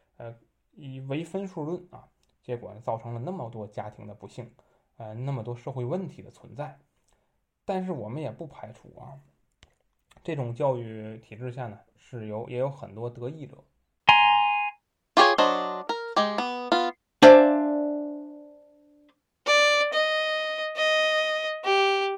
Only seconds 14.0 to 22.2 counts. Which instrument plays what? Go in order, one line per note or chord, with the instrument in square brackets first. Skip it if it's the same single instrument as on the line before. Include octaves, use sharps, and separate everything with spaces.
[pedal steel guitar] G#5 A#5 C6
[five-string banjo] F4 G4 G#4 C#5 G#5
F#3 D4 C5 D#5
A#4
G#3 G4
B3
B3 F4
[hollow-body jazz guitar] D4 C5 D5 E5 F5 G#5
[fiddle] D5
D#5
D#5
G4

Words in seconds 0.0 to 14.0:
呃，以唯分数论啊，结果呢，造成了那么多家庭的不幸。呃，那么多社会问题的存在，但是我们也不排除啊，这种教育体制下呢，是有也有很多得益者、